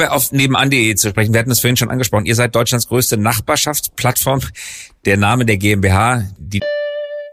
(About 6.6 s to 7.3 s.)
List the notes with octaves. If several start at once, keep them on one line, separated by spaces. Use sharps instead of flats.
D5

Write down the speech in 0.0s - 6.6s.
wir auf nebenan.de zu sprechen. Wir hatten es vorhin schon angesprochen. Ihr seid Deutschlands größte Nachbarschaftsplattform. Der Name der GmbH, die